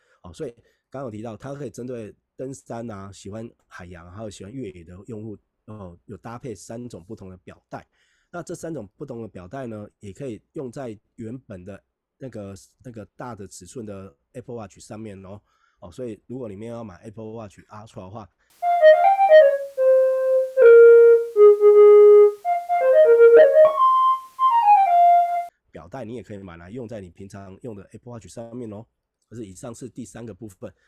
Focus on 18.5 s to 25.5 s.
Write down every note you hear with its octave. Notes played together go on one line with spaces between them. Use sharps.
F5
D#5
F5
G5
G5
D#5
C#5
C5
C5
A#4
G#4
G#4
G#4
F5
F5
C5
D#5
A#4
A#4
A#4
D#5
C#5
D#5
C#6
C6
C6
A#5
G#5
G5
F5
F5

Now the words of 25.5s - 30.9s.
表带你也可以买来用在你平常用的 Apple Watch 上面哦。可是以上是第三个部分，